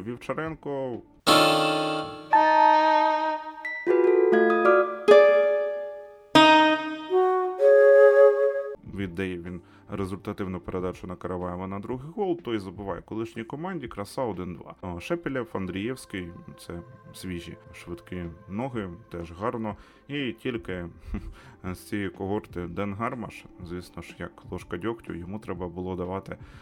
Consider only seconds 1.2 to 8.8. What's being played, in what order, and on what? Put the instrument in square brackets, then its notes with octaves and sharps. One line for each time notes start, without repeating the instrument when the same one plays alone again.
[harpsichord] D#3 C#4 D4 F4 A4
[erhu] D#4 [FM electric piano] A5
[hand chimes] B6
F4 F#4 G#4 B4
F#4 A4
A3 F4 F5 G#6
D#6
F#4 D5 D6 F6
[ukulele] G#4 D5
[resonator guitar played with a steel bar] D#4
[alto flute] F#4
[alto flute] G#4 [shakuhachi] C#5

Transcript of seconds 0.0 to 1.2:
Вівчаренко